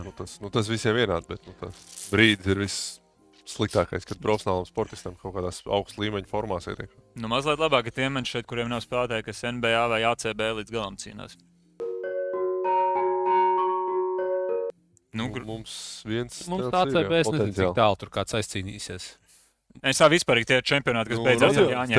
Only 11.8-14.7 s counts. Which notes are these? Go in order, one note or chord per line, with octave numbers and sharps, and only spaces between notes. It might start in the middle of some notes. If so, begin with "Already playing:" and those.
Already playing: F#4 A#4
C#5
F#4
C#5 A#5
F#4 G#5
F#4 A#5
F#4 C#6
F#4
C#5
A#4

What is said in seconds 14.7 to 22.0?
Nu, Nu, gru- mums viens Mums tāds tāds ir, jā, CB, es nezinu, cik tālu tur kāds aizcīnīsies. Es tā vispār tie čempionāti, kas Nu, beidzās ar Jāņiem.